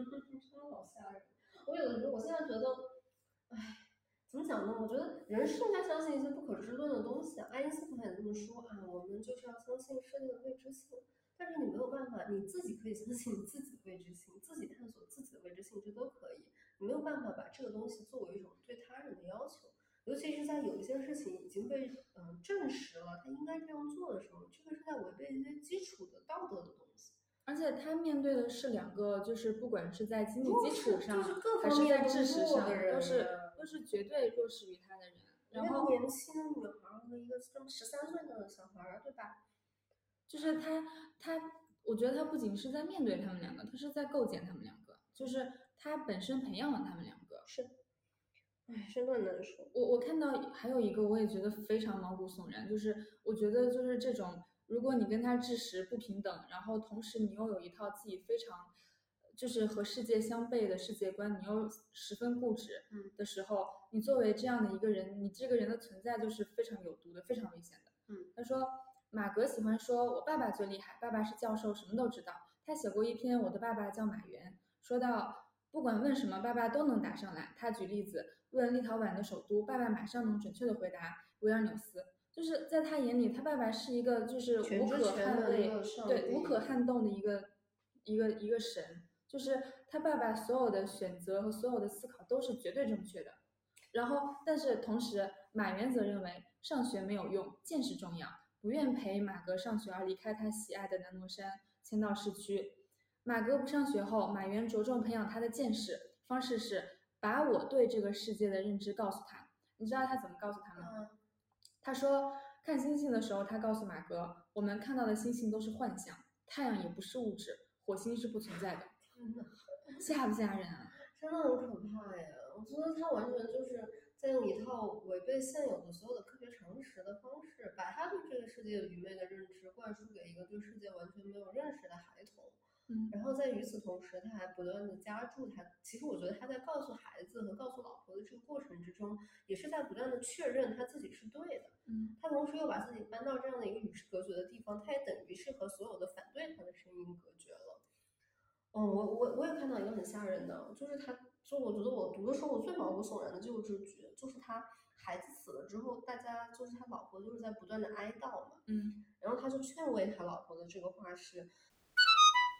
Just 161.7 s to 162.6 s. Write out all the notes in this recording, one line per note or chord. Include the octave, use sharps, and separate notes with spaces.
F#6
E6
D#6
B5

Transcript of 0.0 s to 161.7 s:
好吓人！我有的时候，我现在觉得，唉，怎么讲呢？我觉得人是应该相信一些不可知论的东西。爱因斯坦也这么说啊，我们就是要相信世界的未知性。但是你没有办法，你自己可以相信你自己的未知性，自己探索自己的未知性，这都可以。你没有办法把这个东西作为一种对他人的要求。尤其是在有一些事情已经被嗯证实了，他应该这样做的时候，这个是在违背一些基础的道德的东西。而且他面对的是两个，就是不管是在经济基础上，还是在知识上，都是都是绝对弱势于他的人。然后年轻的女孩和一个这么十三岁的小孩，对吧？就是他他，我觉得他不仅是在面对他们两个，他是在构建他们两个，就是他本身培养了他们两个。是，哎，真的难说。我我看到还有一个，我也觉得非常毛骨悚然，就是我觉得就是这种，如果你跟他知识不平等，然后同时你又有一套自己非常。就是和世界相悖的世界观，你又十分固执的时候，你作为这样的一个人，你这个人的存在就是非常有毒的，非常危险的。嗯，他说马格喜欢说，我爸爸最厉害，爸爸是教授，什么都知道。他写过一篇《我的爸爸叫马原》，说到不管问什么，爸爸都能答上来。他举例子问立陶宛的首都，爸爸马上能准确的回答维尔纽斯。就是在他眼里，他爸爸是一个就是无可捍卫，对无可撼动的一个一个一个神。就是他爸爸所有的选择和所有的思考都是绝对正确的，然后但是同时马原则认为上学没有用，见识重要，不愿陪马格上学而离开他喜爱的南罗山，迁到市区。马格不上学后，马原着重培养他的见识，方式是把我对这个世界的认知告诉他。你知道他怎么告诉他吗？他说看星星的时候，他告诉马格，我们看到的星星都是幻象，太阳也不是物质，火星是不存在的。吓不吓人啊？真的很可怕呀！我觉得他完全就是在用一套违背现有的所有的科学常识的方式，把他对这个世界愚昧的认知灌输给一个对世界完全没有认识的孩童。嗯，然后在与此同时，他还不断的加注他。其实我觉得他在告诉孩子和告诉老婆的这个过程之中，也是在不断的确认他自己是对的。嗯，他同时又把自己搬到这样的一个与世隔绝的地方，他也等于是和所有的反对他的声音隔绝了。嗯，我我我也看到一个很吓人的，就是他，就我觉得我读的时候我最毛骨悚然的就是这句，就是他孩子死了之后，大家就是他老婆就是在不断的哀悼嘛，嗯，然后他就劝慰他老婆的这个话是，